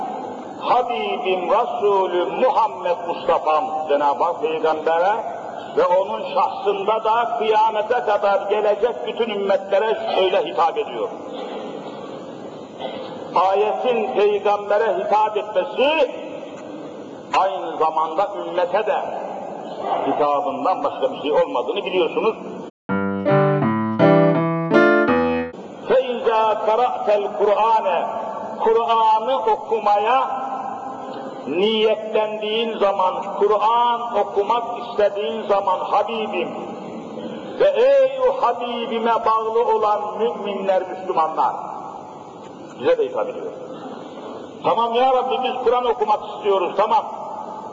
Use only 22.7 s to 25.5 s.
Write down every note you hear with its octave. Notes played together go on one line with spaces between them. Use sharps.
G2
D3 G3 D4
A2
E3 G3 D4
E3
A3 D4 F4
E2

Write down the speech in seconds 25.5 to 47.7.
فَاِذَا قَرَأْتَ الْقُرْآنَ Kur'an'ı okumaya niyetlendiğin zaman, Kur'an okumak istediğin zaman Habibim ve ey o Habibime bağlı olan müminler, Müslümanlar bize de hitap ediyor. Tamam ya Rabbi biz Kur'an okumak istiyoruz, tamam.